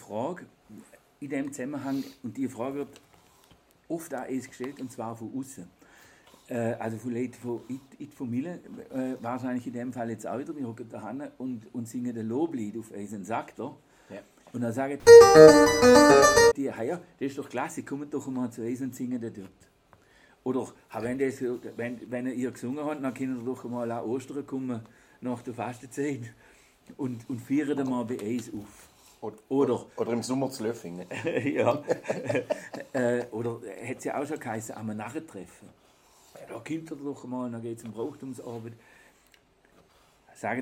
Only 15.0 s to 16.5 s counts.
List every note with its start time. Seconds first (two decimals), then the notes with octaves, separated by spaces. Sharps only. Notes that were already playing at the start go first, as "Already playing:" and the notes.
15.07 A#4
15.21 G4
15.35 D#3
15.48 D4
15.66 B5
15.82 B3
15.95 D4
16.10 C#3
16.22 D5
16.37 A#4